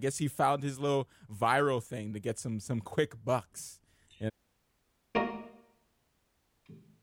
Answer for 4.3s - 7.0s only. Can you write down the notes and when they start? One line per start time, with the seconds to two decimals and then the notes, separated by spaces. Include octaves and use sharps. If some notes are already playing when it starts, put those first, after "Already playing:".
5.15 A#3 F#4 A#4 D#5 D#6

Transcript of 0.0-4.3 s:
guess he found his little viral thing to get some some quick bucks. You